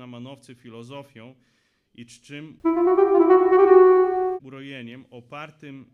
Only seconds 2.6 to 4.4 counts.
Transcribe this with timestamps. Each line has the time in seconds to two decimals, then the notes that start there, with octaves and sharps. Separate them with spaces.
2.65 E4
2.76 F4
2.86 F#4
2.97 G4
3.14 F4
3.19 E4
3.29 F#4
3.52 F#4
3.58 G4
3.66 F#4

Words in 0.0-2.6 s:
na manowcy filozofią i czczym